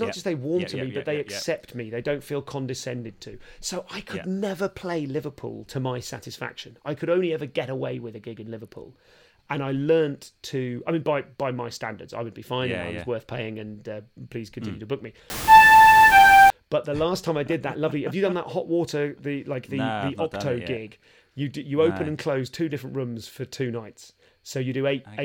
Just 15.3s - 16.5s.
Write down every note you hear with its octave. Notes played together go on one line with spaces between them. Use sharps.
A5
G5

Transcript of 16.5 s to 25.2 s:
But the last time I did that, lovely. Have you done that hot water, the like the No, the I've not done Octo gig? You do, you open No. and close two different rooms for two nights, so you do eight Okay.